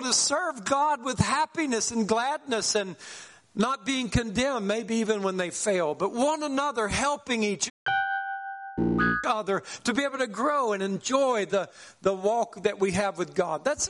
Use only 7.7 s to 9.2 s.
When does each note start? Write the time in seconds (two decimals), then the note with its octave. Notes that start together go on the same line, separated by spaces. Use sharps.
7.86 G5 F#6 G6
8.78 A#1 E4
8.99 D#6 F#6 G#6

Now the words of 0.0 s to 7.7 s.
to serve God with happiness and gladness and not being condemned, maybe even when they fail, but one another helping each